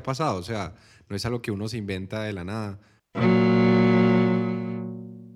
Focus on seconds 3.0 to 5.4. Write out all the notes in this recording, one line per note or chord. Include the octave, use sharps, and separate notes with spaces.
A#2 F#3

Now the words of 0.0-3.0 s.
ha pasado, o sea, no es algo que uno se inventa de la nada